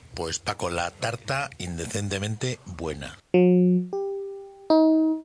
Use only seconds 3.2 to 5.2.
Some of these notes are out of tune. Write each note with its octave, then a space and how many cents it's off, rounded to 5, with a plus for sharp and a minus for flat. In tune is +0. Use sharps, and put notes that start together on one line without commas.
F#3 -45
G4 +10
D#4 +30